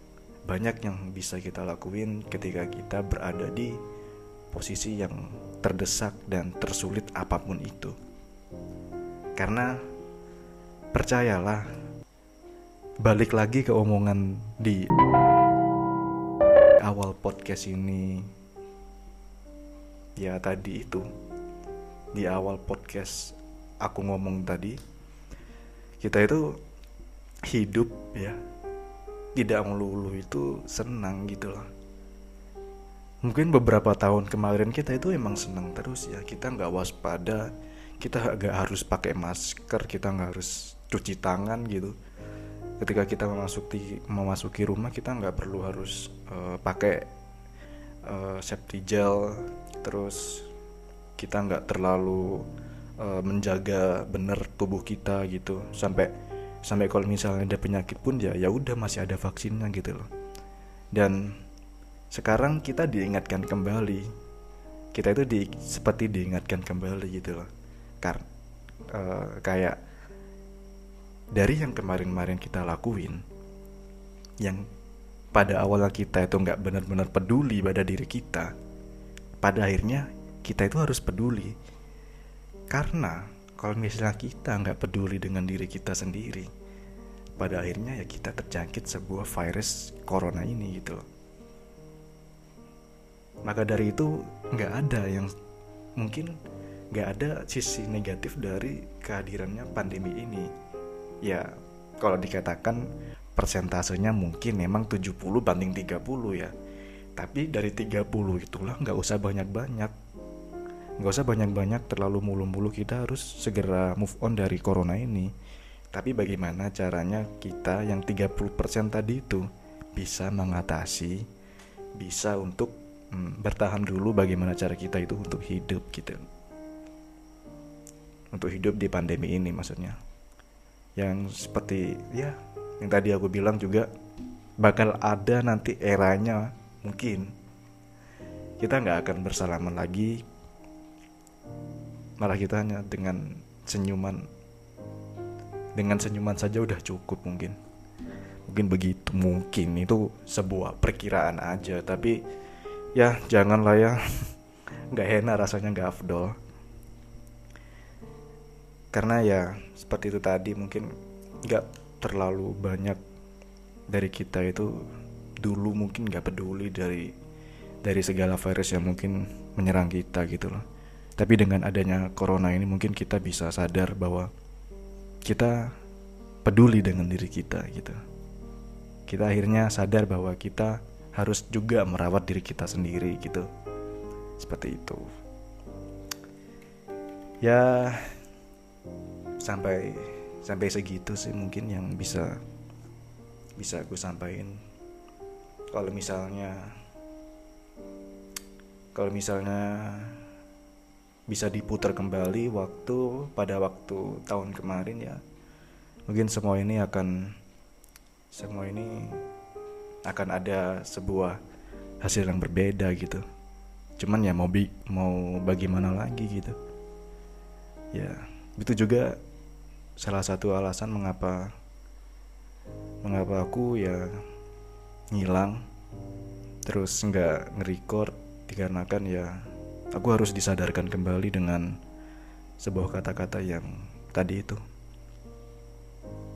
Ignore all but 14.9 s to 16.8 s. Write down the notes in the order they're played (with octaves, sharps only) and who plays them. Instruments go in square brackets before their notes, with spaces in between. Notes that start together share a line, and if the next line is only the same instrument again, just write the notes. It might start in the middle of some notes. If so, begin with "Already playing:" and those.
Already playing: [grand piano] C3 E3 G3 A#5
B5
F5
D5
C#5